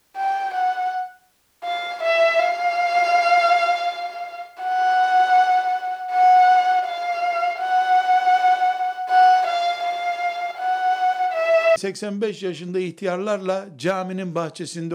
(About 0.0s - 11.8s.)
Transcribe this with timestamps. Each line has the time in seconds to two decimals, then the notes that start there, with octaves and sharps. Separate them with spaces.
0.17 G5
0.54 F#5
1.65 F5
2.03 E5
2.39 F5
4.63 F#5
6.12 F#5
6.85 F5
7.60 F#5
9.09 F#5
9.47 F5
9.84 F5
10.58 F#5
11.33 E5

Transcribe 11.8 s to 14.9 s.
85 yaşında ihtiyarlarla caminin bahçesinde